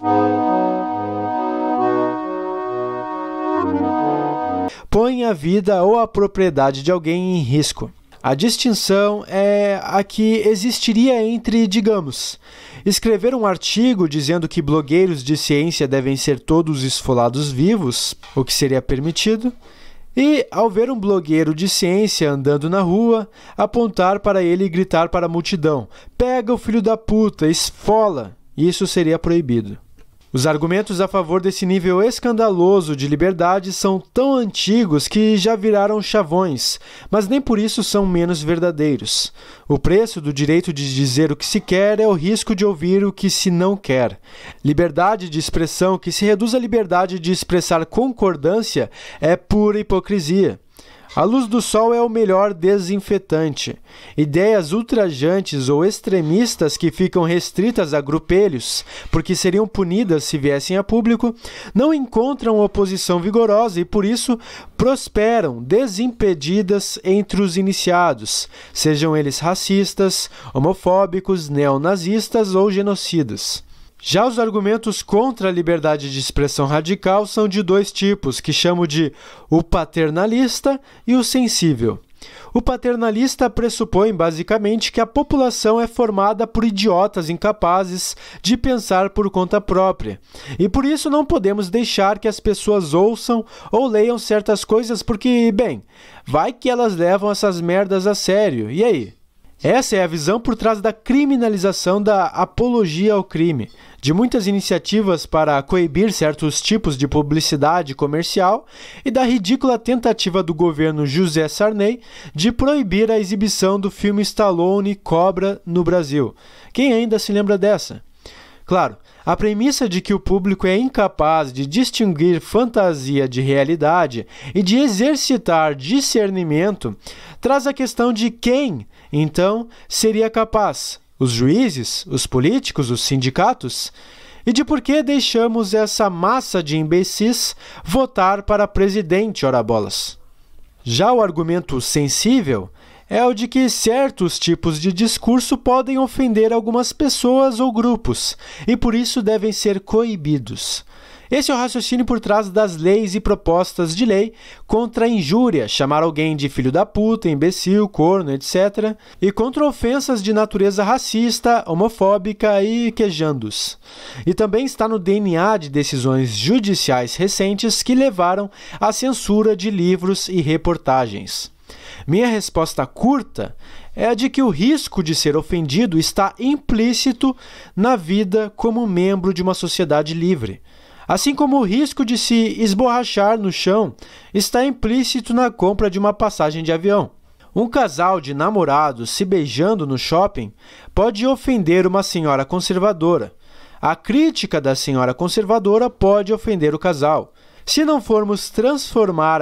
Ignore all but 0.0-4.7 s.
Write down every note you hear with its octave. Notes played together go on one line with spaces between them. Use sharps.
G#2 B3 D#4
F#3
G#2
F#3
B2 D#4 F#4
F#3
B2
F#3
F#2 F4
D#4
D4
B3 D#4
D3 F3
F#2